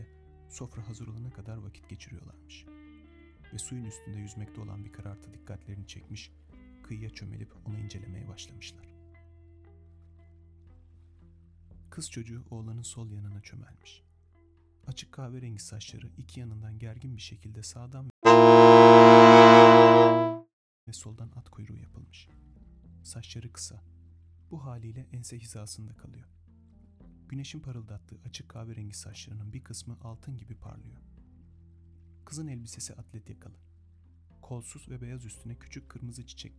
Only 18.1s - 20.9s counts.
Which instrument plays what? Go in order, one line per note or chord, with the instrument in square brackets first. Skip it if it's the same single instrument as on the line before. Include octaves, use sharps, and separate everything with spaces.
[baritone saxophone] A#2 [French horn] E4